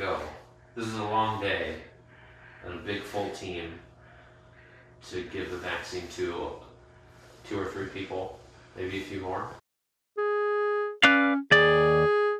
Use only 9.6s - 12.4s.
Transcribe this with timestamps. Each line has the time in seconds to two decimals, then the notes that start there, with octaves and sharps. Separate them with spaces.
10.18 G#4
11.03 C#4 B4 D5 F5
11.51 D#2 G#4 D5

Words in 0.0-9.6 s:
go. This is a long day and a big full team to give the vaccine to two or three people, maybe a few more.